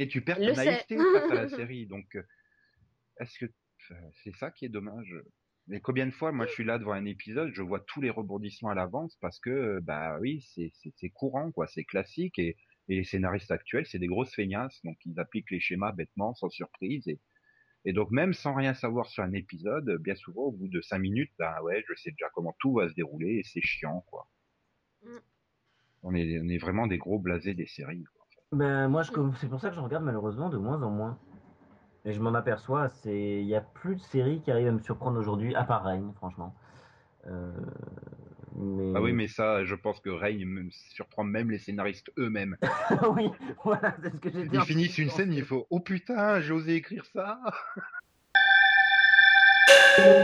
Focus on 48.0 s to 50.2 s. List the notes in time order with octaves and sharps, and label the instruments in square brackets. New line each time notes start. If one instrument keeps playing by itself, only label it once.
[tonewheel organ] G5 A6
[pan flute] C#5
[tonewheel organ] G3 G#4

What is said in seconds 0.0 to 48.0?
Et tu perds Le ta naïveté face à la série. Donc, euh, est-ce que c'est ça qui est dommage Mais combien de fois, moi, je suis là devant un épisode, je vois tous les rebondissements à l'avance parce que, bah oui, c'est courant, quoi, c'est classique et, et les scénaristes actuels, c'est des grosses feignasses, donc ils appliquent les schémas bêtement, sans surprise et et donc même sans rien savoir sur un épisode, bien souvent au bout de cinq minutes, bah ouais, je sais déjà comment tout va se dérouler et c'est chiant, quoi. Mm. On est on est vraiment des gros blasés des séries. Quoi. Ben, moi, je, c'est pour ça que je regarde malheureusement de moins en moins. Et je m'en aperçois, c'est, il y a plus de séries qui arrivent à me surprendre aujourd'hui, à part Reign, franchement. Euh, mais... Ah oui, mais ça, je pense que Reign me surprend même les scénaristes eux-mêmes. oui, voilà, c'est ce que j'ai dit. Ils finissent une scène, il faut oh putain, j'ai osé écrire ça.